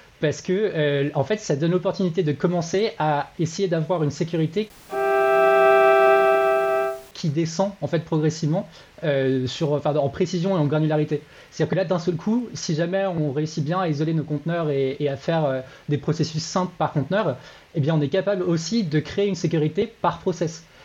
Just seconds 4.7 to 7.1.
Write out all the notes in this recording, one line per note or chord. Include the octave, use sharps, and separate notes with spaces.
G4 E5